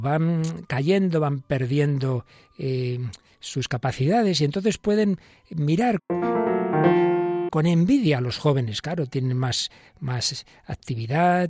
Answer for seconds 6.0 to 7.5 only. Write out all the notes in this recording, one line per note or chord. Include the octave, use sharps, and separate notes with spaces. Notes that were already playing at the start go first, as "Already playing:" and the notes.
F3
A#3
A3
F#3
D#3
F3